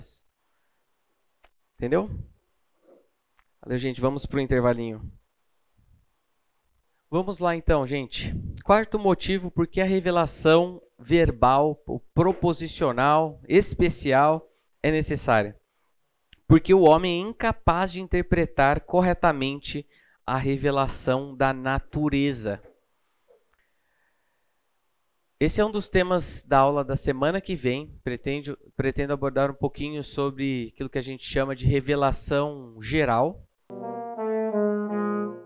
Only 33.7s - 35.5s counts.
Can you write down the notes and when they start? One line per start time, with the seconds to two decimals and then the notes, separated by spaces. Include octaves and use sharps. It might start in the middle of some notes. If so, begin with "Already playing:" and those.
Already playing: B2 G3
33.82 A#3
34.17 A3
34.52 G#3
34.88 A#2 F3 G#3